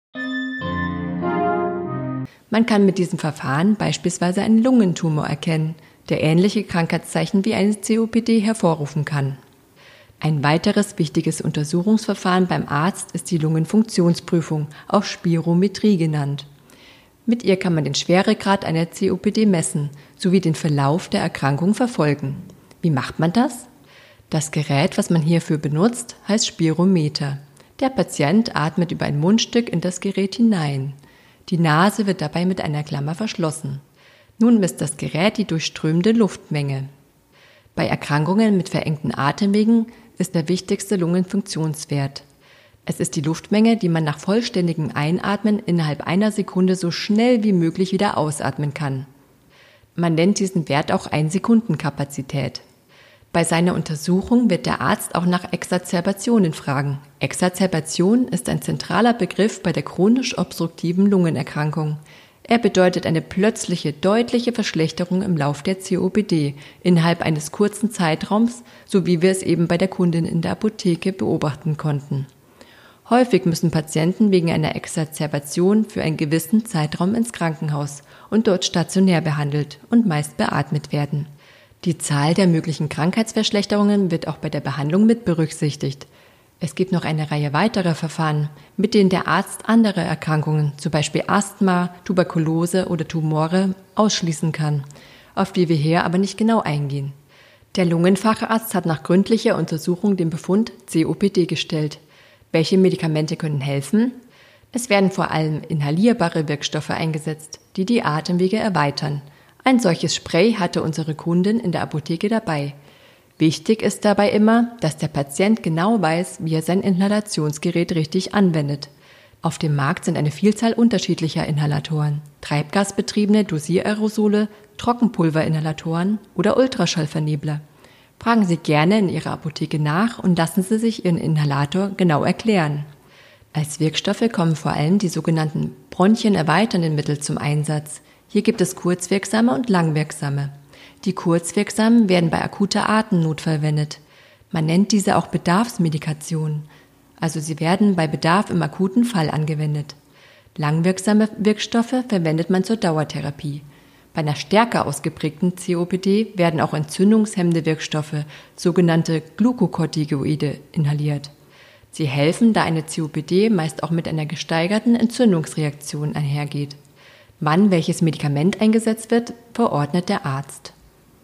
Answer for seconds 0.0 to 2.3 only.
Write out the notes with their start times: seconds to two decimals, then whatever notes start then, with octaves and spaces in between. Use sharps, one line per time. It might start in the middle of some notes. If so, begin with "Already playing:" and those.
0.15 C4 D#5 A6
0.61 F2 D3 F3 C5
1.20 F#2 B2 G3 D#4 F4 G#4
1.84 C3 D#4